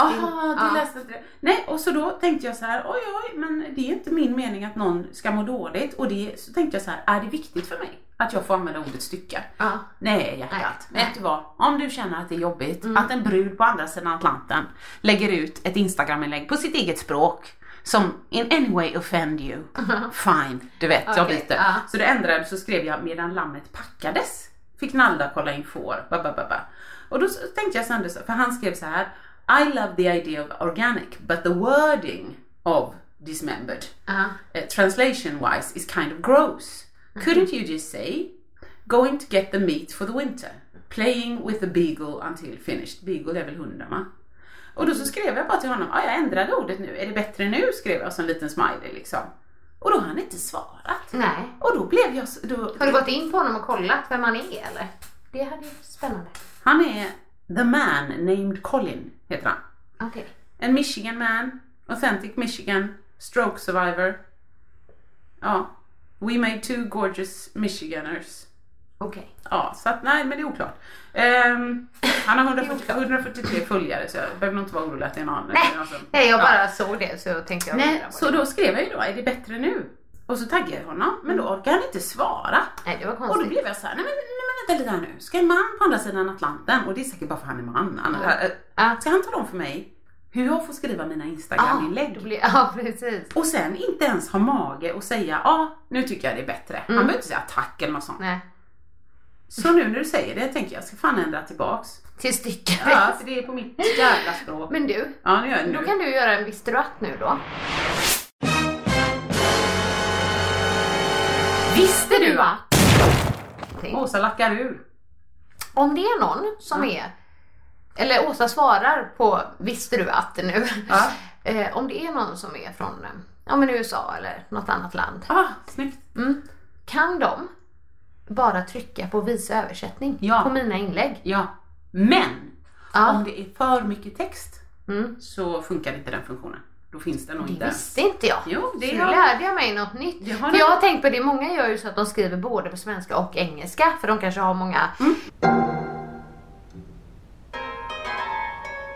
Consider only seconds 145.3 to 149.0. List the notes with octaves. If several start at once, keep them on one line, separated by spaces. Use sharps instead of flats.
D#2 F4 F5 G5 C6
C4 A#4 G#5
D#5
A3 E4 G#5 C6
C#5 A5 A#5
C#5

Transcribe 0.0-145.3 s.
Aha, du läste inte det. Nej, och så då tänkte jag så här, oj oj, men det är inte min mening att någon ska må dåligt. Och det, så tänkte jag så här, är det viktigt för mig att jag får använda ordet stycka? Ja. Nej hjärtat. Nej. Vet du vad? Om du känner att det är jobbigt Mm. att en brud på andra sidan Atlanten lägger ut ett Instagram-inlägg på sitt eget språk som in any way offend you. Fine, du vet, jag Okej, byter. ja. Så det ändrade så skrev jag medan lammet packades fick Nalda kolla in får. Ba, ba, ba, ba. Och då tänkte jag sen, för han skrev så här I love the idea of organic but the wording of dismembered Ja. uh, translation wise is kind of gross. Couldn't you just say going to get the meat for the winter? Playing with the beagle until finished. Beagle är väl hunden va? Och då så skrev jag bara till honom, ah, jag ändrade ordet nu, är det bättre nu? Skrev jag som en liten smiley liksom. Och då har han inte svarat. Nej. Och då blev jag så, då, Har du gått in på honom och kollat vem han är eller? Det hade ju varit spännande. Han är the man named Colin, heter han. Okej. En Michigan man, authentic Michigan, stroke survivor. Ja, we made two gorgeous Michiganers. Okej. Ja, så att nej, men det är oklart. Ehm, han har 140, 143 följare så jag behöver nog inte vara orolig att det är någon. Nej, alltså, nej jag ja. bara såg det så tänkte jag Nej, så då skrev jag ju då, är det bättre nu? Och så taggade jag honom, men då orkade han inte svara. Nej, det var Och då konstigt. blev jag så här, nej men, nej men vänta lite här nu. Ska en man på andra sidan Atlanten, och det är säkert bara för han är man, han, äh, ska han tala om för mig hur jag får skriva mina Instagram-inlägg? Blir, ja, precis. Och sen inte ens ha mage och säga, ja nu tycker jag det är bättre. Han behöver inte säga tack eller något sånt. Nej. Så nu när du säger det tänker jag, jag ska fan ändra tillbaks. Till stycket. Ja, för det är på mitt jävla språk. Men du, Ja, nu gör jag det då nu. kan du göra en visste du att nu då. Visste du att? Åsa lackar ur. Om det är någon som är, eller Åsa svarar på visste du att nu. Ja. Eh, om det är någon som är från eh, ja, men USA eller något annat land. Ah, snyggt. Mm. Kan de bara trycka på visa översättning Ja. på mina inlägg? Ja. Men Ja. om det är för mycket text Mm. så funkar inte den funktionen. Då finns det nog Det inte. visste inte jag. Jo, det så nu lärde jag mig något nytt. Det har För det. jag har tänkt på det, många gör ju så att de skriver både på svenska och engelska för de kanske har många Mm,